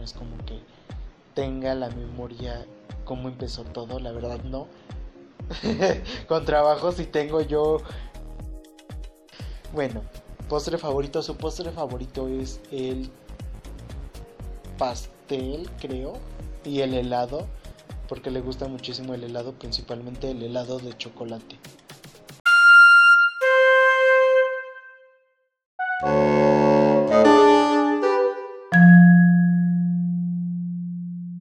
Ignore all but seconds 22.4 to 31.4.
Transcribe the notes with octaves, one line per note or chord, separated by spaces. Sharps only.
F6
C5
F#5
D2 C#5
A2 D#5
D4 G#4
G4 B4
F3 G#6